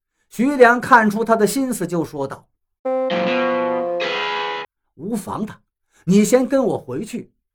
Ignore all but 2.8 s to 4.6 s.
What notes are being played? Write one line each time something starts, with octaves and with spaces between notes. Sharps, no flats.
C4
F#2 A#2 F3
B2
G#4 B4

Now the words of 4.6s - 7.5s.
：“无妨的，你先跟我回去。